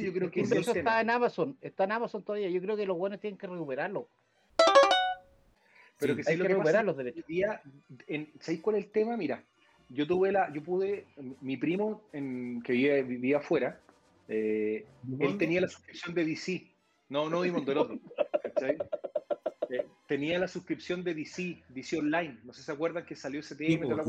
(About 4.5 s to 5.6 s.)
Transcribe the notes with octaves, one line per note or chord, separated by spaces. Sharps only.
E5
G4
C#5
G4
F#5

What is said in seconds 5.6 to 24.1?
Pero Sí, que Hay ¿sabes que que recuperar pasa? los derechos. Día, en- ¿Sabéis cuál es el tema? Mira, yo tuve la, yo pude, mi primo en, que vivía, vivía afuera, eh, él tenía la suscripción de DC. No, no Dimondo, el otro. ¿cachai? Eh, tenía la suscripción de DC, DC Online. No sé si se acuerdan que salió ese tema.